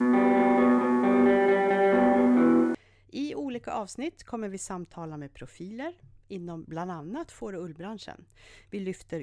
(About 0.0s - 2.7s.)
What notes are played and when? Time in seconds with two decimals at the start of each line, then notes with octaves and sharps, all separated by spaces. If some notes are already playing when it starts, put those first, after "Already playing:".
Already playing: B2
0.13 G3
0.36 B2
0.58 B2
0.81 B2
1.03 G3
1.26 G3
1.48 G3
1.71 G3
1.93 B2
2.15 B2
2.37 E3